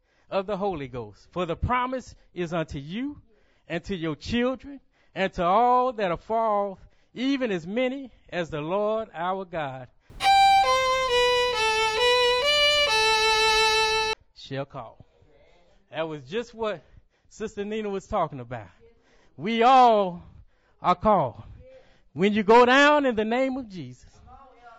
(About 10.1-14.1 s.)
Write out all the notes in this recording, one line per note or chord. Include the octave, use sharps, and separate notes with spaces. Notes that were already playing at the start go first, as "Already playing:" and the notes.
G5
C5
B4
A4
B4
D5
A4